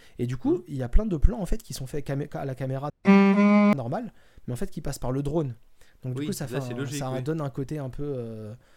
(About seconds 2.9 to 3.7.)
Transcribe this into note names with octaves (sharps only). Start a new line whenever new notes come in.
G3
G#3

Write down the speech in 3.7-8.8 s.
normale, mais en fait qui passent par le drone. Donc du coup, ça, là, fait c'est un- logique, ça oui. donne un côté un peu